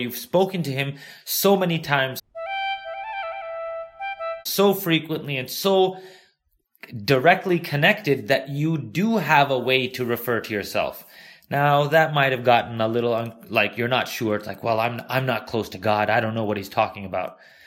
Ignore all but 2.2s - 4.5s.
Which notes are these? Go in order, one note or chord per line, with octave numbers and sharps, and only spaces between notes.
E5
G5
E5
G5
A5
G5
E5
G5
E5
G5
E5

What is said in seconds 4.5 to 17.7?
so frequently, and so directly connected that you do have a way to refer to yourself. Now that might have gotten a little un- like you're not sure. It's like, well, I'm I'm not close to God. I don't know what He's talking about.